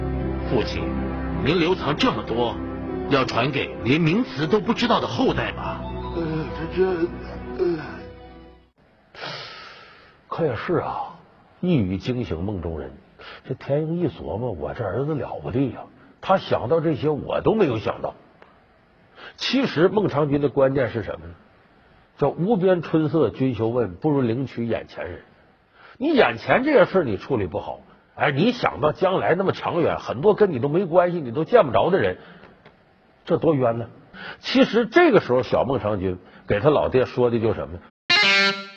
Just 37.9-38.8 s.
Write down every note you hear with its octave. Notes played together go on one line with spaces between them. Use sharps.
F4
G#4
G3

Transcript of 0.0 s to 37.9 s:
父亲，您留藏这么多，要传给连名词都不知道的后代吗？呃，这这，呃，可也是啊，一语惊醒梦中人。这田英一琢磨，我这儿子了不得呀，他想到这些，我都没有想到。其实孟尝君的关键是什么呢？叫无边春色君休问，不如领取眼前人。你眼前这些事你处理不好。哎，你想到将来那么长远，很多跟你都没关系，你都见不着的人，这多冤呢！其实这个时候，小孟尝君给他老爹说的就什么？